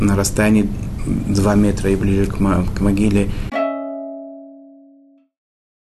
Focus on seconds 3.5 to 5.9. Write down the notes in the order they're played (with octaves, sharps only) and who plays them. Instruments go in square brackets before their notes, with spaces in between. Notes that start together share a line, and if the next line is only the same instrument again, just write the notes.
[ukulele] C#4 D#5 E5